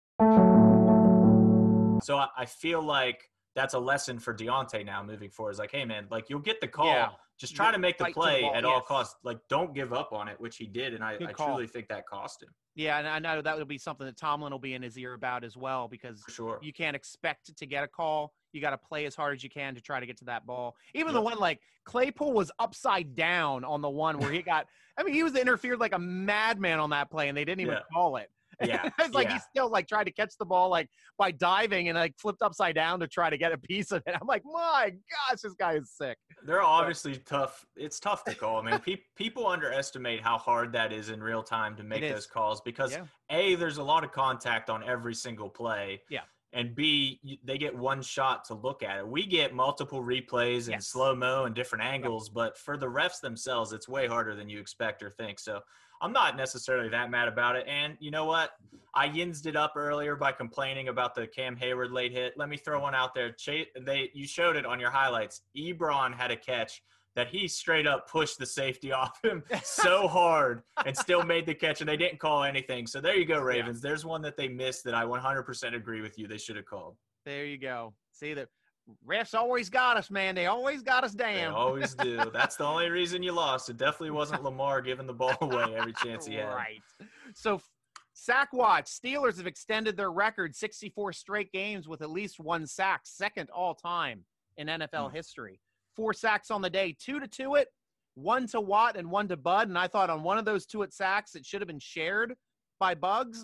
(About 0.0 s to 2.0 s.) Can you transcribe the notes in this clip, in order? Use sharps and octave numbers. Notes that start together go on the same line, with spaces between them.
A3
F#3
A2
A2
A3
F#3
A2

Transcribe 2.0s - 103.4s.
So I, I feel like that's a lesson for Diontae now moving forward. It's like, hey man, like you'll get the call. Yeah. Just try to make the Fight the play ball, at all costs. Like don't give up on it, which he did, and I, I truly think that cost him Yeah, and I know that would be something that Tomlin will be in his ear about as well because sure. you can't expect to get a call. You got to play as hard as you can to try to get to that ball. Even the one like Claypool was upside down on the one where he got. I mean, he was interfered like a madman on that play, and they didn't even Yeah. call it. Yeah, it's like yeah. he still like tried to catch the ball like by diving and like flipped upside down to try to get a piece of it. I'm like, my gosh, this guy is sick. They're obviously tough. It's tough to call. I mean, pe- people underestimate how hard that is in real time to make those calls because Yeah. a there's a lot of contact on every single play. Yeah. And B, they get one shot to look at it. We get multiple replays and Yes. slow mo and different angles, but for the refs themselves, it's way harder than you expect or think. So I'm not necessarily that mad about it. And you know what? I yinsed it up earlier by complaining about the Cam Heyward late hit. Let me throw one out there. They you showed it on your highlights. Ebron had a catch that he straight up pushed the safety off him so hard and still made the catch, and they didn't call anything. So there you go, Ravens. There's one that they missed that I 100% agree with you. They should have called. There you go. See the refs always got us, man. They always got us They damn. always do. That's the only reason you lost. It definitely wasn't Lamar giving the ball away every chance he had. Right. So, sack watch. Steelers have extended their record 64 straight games with at least one sack, second all time in NFL Hmm. history. Four sacks on the day, two to Tuitt, one to Watt and one to Bud. And I thought on one of those Tuitt sacks, it should have been shared by Buggs.